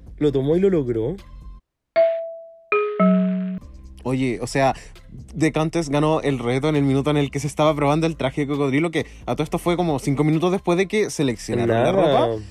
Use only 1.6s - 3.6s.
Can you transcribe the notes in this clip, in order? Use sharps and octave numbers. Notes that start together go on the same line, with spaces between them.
E5
G#4
F#3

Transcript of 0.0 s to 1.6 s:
lo tomó y lo logró.